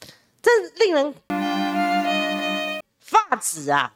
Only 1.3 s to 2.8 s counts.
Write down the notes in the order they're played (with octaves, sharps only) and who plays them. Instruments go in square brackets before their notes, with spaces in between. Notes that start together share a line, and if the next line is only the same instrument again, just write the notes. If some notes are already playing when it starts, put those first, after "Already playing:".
Already playing: [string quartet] G3 D4 F4
G5
F5
D#5
D#5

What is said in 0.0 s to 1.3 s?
这令人